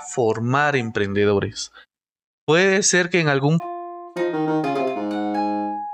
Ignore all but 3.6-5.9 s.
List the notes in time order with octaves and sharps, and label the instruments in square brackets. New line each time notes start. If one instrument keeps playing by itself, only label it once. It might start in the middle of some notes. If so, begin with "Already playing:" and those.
Already playing: [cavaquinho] F4
[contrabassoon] F3 [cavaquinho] D#4
[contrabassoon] D#3
D#3
[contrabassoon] C#3 [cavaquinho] F4
[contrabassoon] C#3 [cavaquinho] F4
[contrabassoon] C3
[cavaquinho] F4
[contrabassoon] G#2
[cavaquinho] F#5
G#5